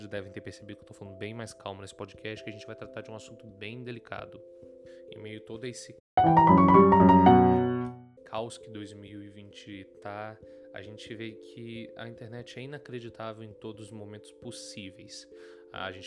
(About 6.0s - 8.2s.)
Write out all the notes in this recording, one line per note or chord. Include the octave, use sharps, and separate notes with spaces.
F#5
E3 G5
A#5
F#2 B5
C#6
B5
G3 C#6
A#5
F#2
A#5
B2 F#5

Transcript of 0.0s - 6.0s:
já devem ter percebido que eu estou falando bem mais calmo nesse podcast, que a gente vai tratar de um assunto bem delicado. Em meio a todo esse